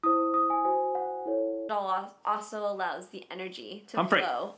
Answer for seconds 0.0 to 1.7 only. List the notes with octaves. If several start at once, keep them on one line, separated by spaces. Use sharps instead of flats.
E4 C5 D#6
D#6
G#5
F#4 C5 G#5
F#5
E4 A4 C#5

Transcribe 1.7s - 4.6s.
al- also allows the energy to Humphrey, flow